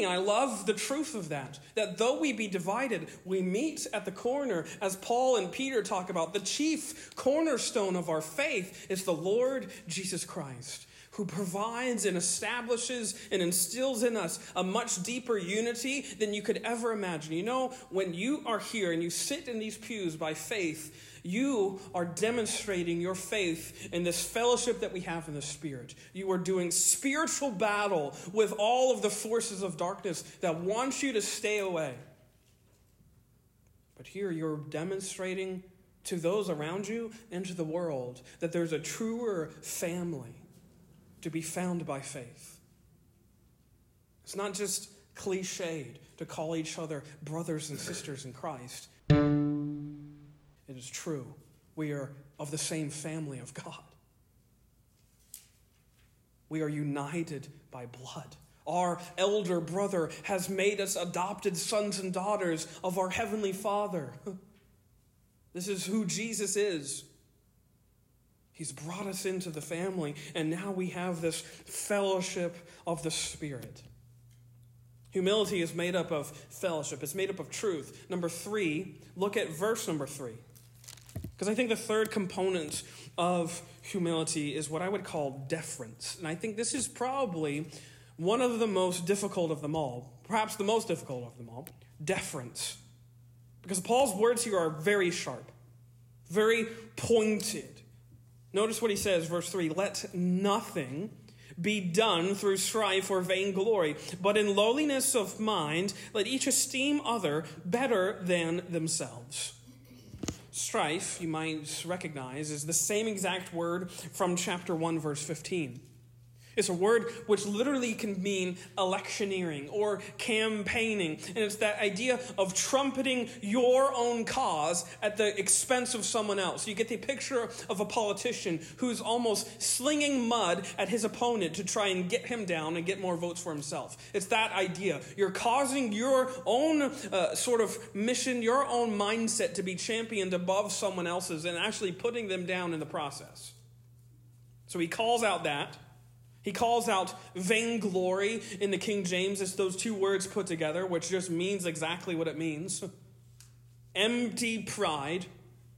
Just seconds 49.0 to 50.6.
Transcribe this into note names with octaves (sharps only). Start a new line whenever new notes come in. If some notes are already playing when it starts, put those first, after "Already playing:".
D3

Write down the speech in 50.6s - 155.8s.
It is true. We are of the same family of God. We are united by blood. Our elder brother has made us adopted sons and daughters of our heavenly Father. This is who Jesus is. He's brought us into the family, and now we have this fellowship of the Spirit. Humility is made up of fellowship, it's made up of truth. Number three, look at verse number three. Because I think the third component of humility is what I would call deference. And I think this is probably one of the most difficult of them all, perhaps the most difficult of them all deference. Because Paul's words here are very sharp, very pointed. Notice what he says, verse 3 Let nothing be done through strife or vainglory, but in lowliness of mind, let each esteem other better than themselves. Strife, you might recognize, is the same exact word from chapter 1, verse 15. It's a word which literally can mean electioneering or campaigning. And it's that idea of trumpeting your own cause at the expense of someone else. You get the picture of a politician who's almost slinging mud at his opponent to try and get him down and get more votes for himself. It's that idea. You're causing your own uh, sort of mission, your own mindset to be championed above someone else's and actually putting them down in the process. So he calls out that. He calls out vainglory in the King James. It's those two words put together, which just means exactly what it means empty pride,